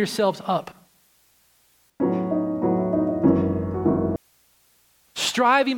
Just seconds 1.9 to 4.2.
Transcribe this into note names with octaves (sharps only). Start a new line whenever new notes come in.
A2 F#3 B3 C#4
D#4
A2 F#3 B3 F#4
E4
D#4
D#4
G#1 F#2 E3 C#4
F#4
G#1 F#2 E3 E4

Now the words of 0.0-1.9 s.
yourselves up